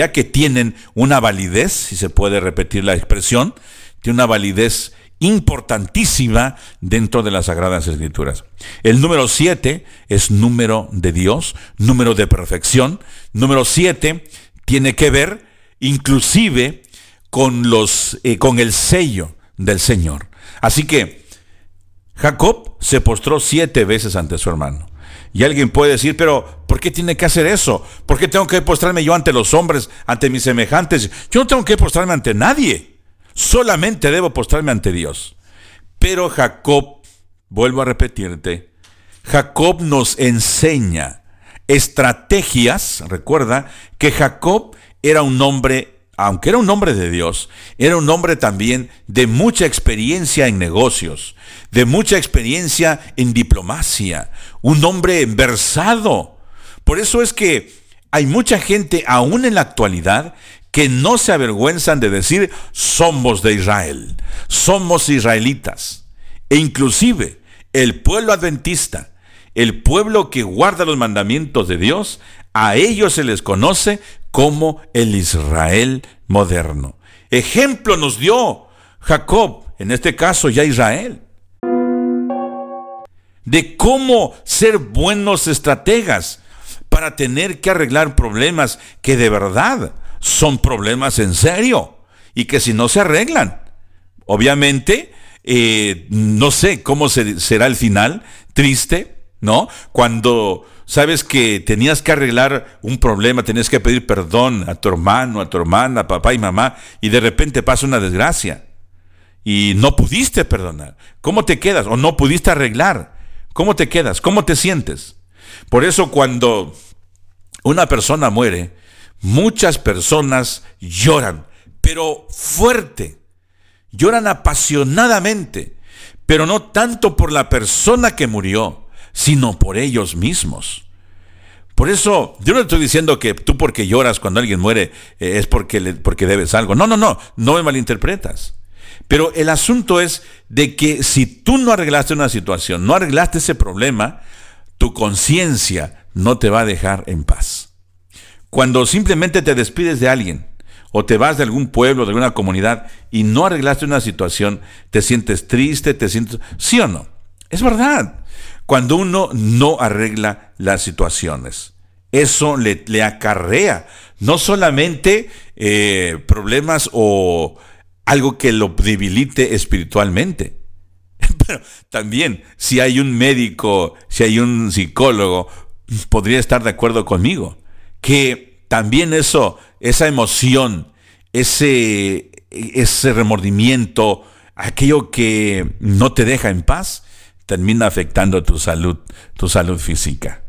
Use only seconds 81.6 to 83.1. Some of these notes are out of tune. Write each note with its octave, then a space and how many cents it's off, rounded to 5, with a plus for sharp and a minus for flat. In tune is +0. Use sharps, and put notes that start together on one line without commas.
B3 +0 F4 +0
C#5 +0 G5 -5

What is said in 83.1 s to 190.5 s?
de cómo ser buenos estrategas para tener que arreglar problemas que de verdad son problemas en serio y que si no se arreglan, obviamente, eh, no sé cómo será el final, triste, ¿no? Cuando sabes que tenías que arreglar un problema, tenías que pedir perdón a tu hermano, a tu hermana, a papá y mamá, y de repente pasa una desgracia y no pudiste perdonar. ¿Cómo te quedas? ¿O no pudiste arreglar? ¿Cómo te quedas? ¿Cómo te sientes? Por eso cuando una persona muere, muchas personas lloran, pero fuerte, lloran apasionadamente, pero no tanto por la persona que murió, sino por ellos mismos. Por eso, yo no estoy diciendo que tú porque lloras cuando alguien muere eh, es porque, porque debes algo. No, no, no, no me malinterpretas. Pero el asunto es de que si tú no arreglaste una situación, no arreglaste ese problema, tu conciencia no te va a dejar en paz. Cuando simplemente te despides de alguien o te vas de algún pueblo, de alguna comunidad y no arreglaste una situación, te sientes triste, te sientes... ¿Sí o no? Es verdad cuando uno no arregla las situaciones. Eso le, acarrea no solamente eh, problemas o algo que lo debilite espiritualmente, pero también si hay un médico, si hay un psicólogo, podría estar de acuerdo conmigo, que también eso, esa emoción, ese remordimiento, aquello que no te deja en paz, termina afectando tu salud, tu salud física.